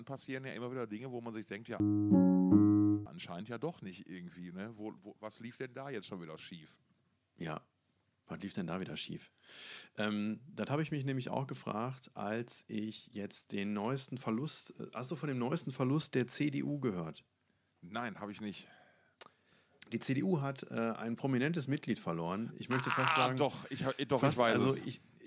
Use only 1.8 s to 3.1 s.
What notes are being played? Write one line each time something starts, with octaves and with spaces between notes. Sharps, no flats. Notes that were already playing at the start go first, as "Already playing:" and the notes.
Already playing: G#2
F#3 C#4
G#2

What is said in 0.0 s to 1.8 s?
passieren ja immer wieder Dinge, wo man sich denkt, ja,